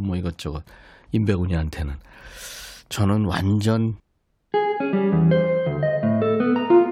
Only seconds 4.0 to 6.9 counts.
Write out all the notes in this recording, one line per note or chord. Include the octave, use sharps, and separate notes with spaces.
G#4
C#4
G3
E2
C5
D2
D#5
A2
A4
B3
A#5
F4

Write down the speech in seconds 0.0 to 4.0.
뭐 이것저것. 임백운이한테는. 저는 완전,